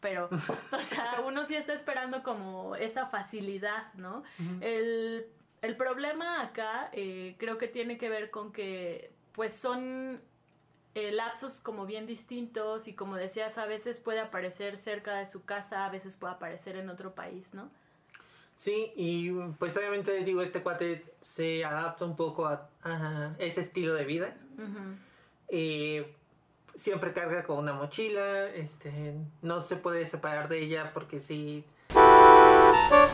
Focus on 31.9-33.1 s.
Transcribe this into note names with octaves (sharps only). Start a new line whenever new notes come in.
E4 F#4 G4 A4 B4
A5 A#5
D4 C#5 D5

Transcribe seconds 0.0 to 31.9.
Pero, o sea, uno sí está esperando como esa facilidad, ¿no? el, el problema acá eh, creo que tiene que ver con que, pues son eh, lapsos como bien distintos y como decías, a veces puede aparecer cerca de su casa, a veces puede aparecer en otro país, ¿no? Sí, y pues obviamente digo, este cuate se adapta un poco a, a ese estilo de vida. Eh, siempre carga con una mochila, este, no se puede separar de ella porque si